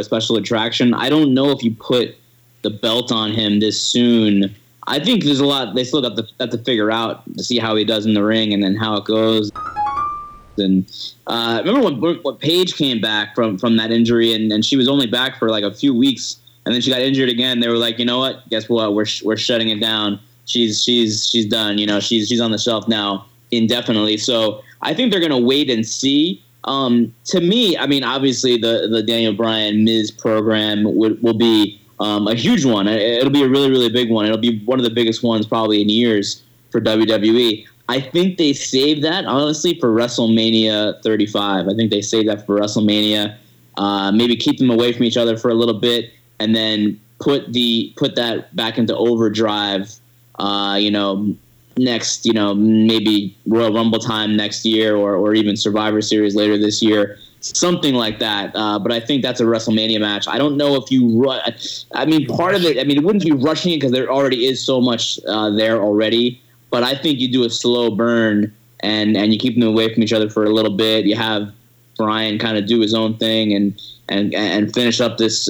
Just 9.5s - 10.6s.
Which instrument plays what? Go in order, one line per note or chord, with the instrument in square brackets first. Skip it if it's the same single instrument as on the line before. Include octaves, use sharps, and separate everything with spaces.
[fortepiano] D#6
E6
G#5
C#6
D6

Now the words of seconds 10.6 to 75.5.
And uh, remember when, when Paige came back from from that injury and, and she was only back for like a few weeks and then she got injured again. They were like, you know what? Guess what? We're we're shutting it down. She's she's she's done. You know, she's she's on the shelf now indefinitely. So I think they're gonna wait and see. Um, to me, I mean, obviously the the Daniel Bryan Miz program will, will be um, a huge one. It'll be a really really big one. It'll be one of the biggest ones probably in years for WWE. I think they saved that honestly for WrestleMania 35. I think they saved that for WrestleMania. Uh, maybe keep them away from each other for a little bit and then put the put that back into overdrive. Uh, you know, next, you know, maybe Royal Rumble time next year, or or even Survivor Series later this year, something like that. Uh, but I think that's a WrestleMania match. I don't know if you. Ru- I mean, part of it. I mean, it wouldn't be rushing it because there already is so much uh, there already. But I think you do a slow burn and and you keep them away from each other for a little bit. You have Bryan kind of do his own thing and and and finish up this.